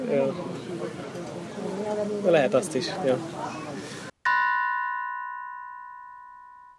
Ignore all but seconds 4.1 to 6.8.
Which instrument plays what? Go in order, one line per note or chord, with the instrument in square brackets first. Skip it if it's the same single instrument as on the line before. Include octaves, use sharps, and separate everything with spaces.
[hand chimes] B5 C6 F#6 A6 A#6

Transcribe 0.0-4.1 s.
Ja. Lehet azt is. Ja.